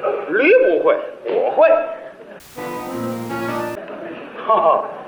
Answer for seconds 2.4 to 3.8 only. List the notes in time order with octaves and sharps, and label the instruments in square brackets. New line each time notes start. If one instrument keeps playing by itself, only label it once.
[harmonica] D3 B3 [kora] F3
[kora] D#4
[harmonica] C4
[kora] A#2
A#3
[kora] F3 [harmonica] C#4
[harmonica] C#4
[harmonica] D4 [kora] D#4